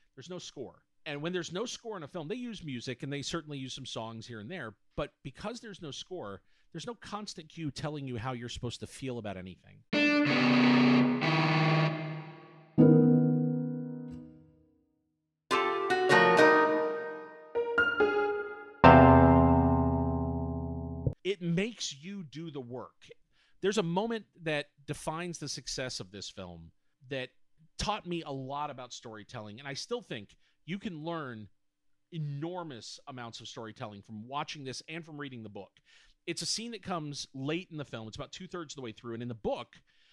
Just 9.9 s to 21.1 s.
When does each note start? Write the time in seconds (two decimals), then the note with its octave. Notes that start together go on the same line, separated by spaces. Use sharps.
9.94 D4
10.26 C#3 B3
11.23 D#3 E4
12.78 D#3 B3 C#4 D#4 A#4
15.51 F4 G4 A4
15.90 F#4
16.09 F3 A3 F#4 A#4 C#5
16.37 G3 A3 D#4 A#4
17.55 A#4
17.78 F6
18.00 G#4
18.84 E2 C3 C4 C5 F5 A5